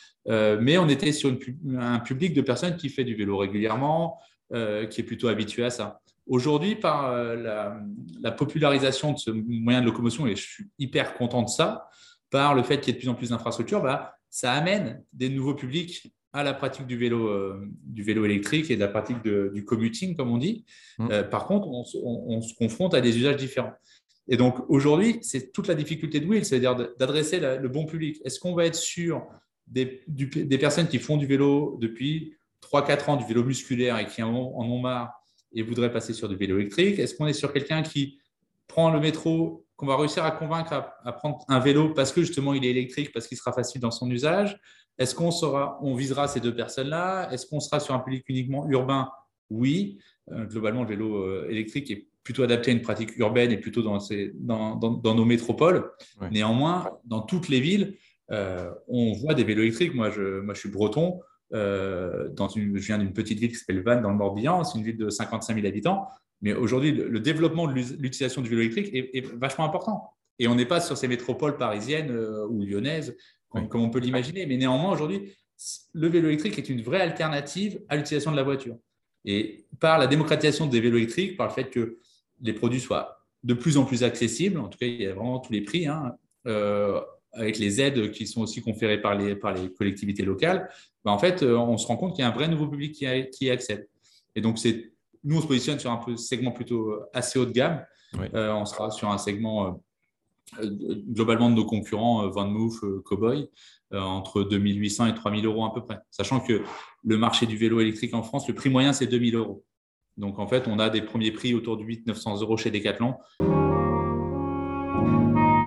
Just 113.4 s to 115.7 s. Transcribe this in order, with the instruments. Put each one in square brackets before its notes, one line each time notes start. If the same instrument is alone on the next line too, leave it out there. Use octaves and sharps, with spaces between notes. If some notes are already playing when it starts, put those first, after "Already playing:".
Already playing: [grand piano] F2 D#3 G3
[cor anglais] C#4
A#3
A#3
C#4
[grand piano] A#1 G#2 D#3
[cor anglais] D#4